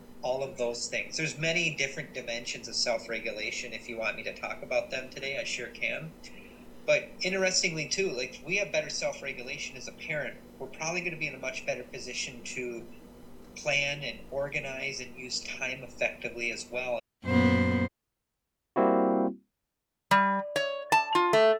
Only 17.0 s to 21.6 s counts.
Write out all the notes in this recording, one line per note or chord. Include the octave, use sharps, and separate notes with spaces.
F#2 A#2 B3 C5
G3 A#3 C4 E4 F#4
G3
C#5
A5
F4
A3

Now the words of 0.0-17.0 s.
all of those things. There's many different dimensions of self-regulation. If you want me to talk about them today, I sure can. But interestingly too, like we have better self-regulation as a parent, we're probably going to be in a much better position to plan and organize and use time effectively as well.